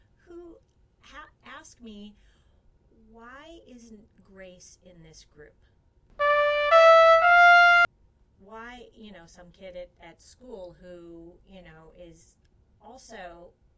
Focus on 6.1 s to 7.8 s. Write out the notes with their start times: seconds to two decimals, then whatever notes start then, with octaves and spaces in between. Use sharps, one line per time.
6.20 D5
6.71 E5
7.23 F5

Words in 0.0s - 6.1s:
Who ha- ask me why isn't Grace in this group?